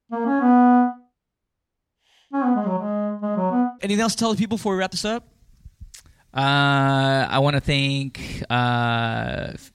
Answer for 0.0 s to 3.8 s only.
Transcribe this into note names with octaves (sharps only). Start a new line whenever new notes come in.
A#3
C#4
B3
C#4
B3
G#3
F#3
G#3
G#3
F#3
B3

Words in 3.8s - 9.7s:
Anything else to tell the people before we wrap this up? Uh, I want to thank uh,